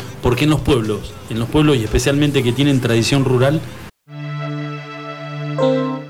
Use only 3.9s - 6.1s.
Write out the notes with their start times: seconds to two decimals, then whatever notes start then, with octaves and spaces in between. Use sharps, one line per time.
4.06 D3 E5
5.58 C4 A#4 C5